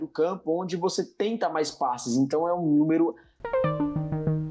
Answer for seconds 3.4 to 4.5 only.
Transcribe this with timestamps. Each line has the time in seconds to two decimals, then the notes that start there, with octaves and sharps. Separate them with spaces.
3.45 A#4
3.53 C5
3.64 D#3 D5
3.80 D4
3.96 D#3
4.12 D#3
4.27 D#3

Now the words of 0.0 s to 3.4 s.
do campo onde você tenta mais passes, então é um número